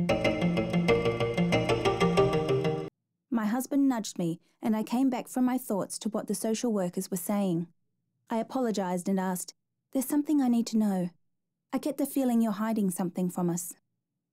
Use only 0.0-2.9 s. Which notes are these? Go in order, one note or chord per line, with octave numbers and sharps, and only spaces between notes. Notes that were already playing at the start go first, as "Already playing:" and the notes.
Already playing: F3
A2 C4 D#4
A2 C4 D#4
F3
A2
F3
A#2 A#3 D4
A#2
A#2
F3
A#2 C4 D#4
A#2 F4 A4
A#2 G4 A#4
F3 G4 A#4
C3 D#4 G4
D#3
C3
D#3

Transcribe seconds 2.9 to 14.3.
My husband nudged me, and I came back from my thoughts to what the social workers were saying. I apologised and asked, There's something I need to know. I get the feeling you're hiding something from us.